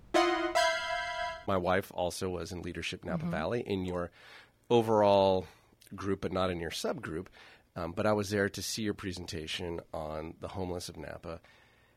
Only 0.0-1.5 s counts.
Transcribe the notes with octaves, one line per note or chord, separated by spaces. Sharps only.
E4 F4 D#5 F#5 C6
E5 F5 B5 G6 G#6 C7